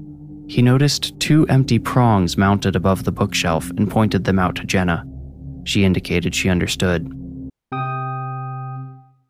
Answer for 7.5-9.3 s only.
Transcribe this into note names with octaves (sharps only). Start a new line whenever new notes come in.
C3 G5 D#6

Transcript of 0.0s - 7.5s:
He noticed two empty prongs mounted above the bookshelf and pointed them out to Jenna. She indicated she understood.